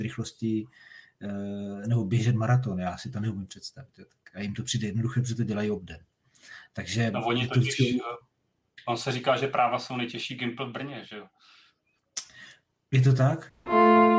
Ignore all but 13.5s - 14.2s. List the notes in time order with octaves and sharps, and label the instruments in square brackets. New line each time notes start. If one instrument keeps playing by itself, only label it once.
[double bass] A3 [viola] F4